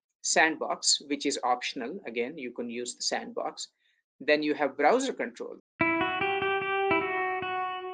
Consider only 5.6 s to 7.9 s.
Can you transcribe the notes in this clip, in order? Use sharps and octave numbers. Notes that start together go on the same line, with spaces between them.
E4
F#4
G4
G4
G4
E4
F#4
F#4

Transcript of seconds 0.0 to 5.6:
sandbox, which is optional. Again, you can use the sandbox. Then you have browser control.